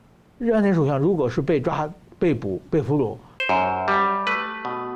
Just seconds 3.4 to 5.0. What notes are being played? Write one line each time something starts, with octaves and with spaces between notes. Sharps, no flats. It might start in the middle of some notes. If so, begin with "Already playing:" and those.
Already playing: C5
F#2
G3
A3 B4
B2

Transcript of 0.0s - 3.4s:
日岸田首相如果是被抓、被捕、被俘虏，